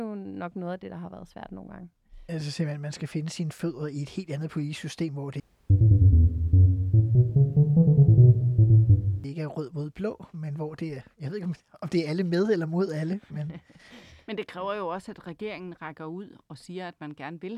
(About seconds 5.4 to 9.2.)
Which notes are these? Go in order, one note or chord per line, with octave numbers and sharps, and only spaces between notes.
G2
A2
G2
F#2
E2
F#2
A2
B2
C#3
D3
E3
D3
C#3
A2
B2
A2
A2
G2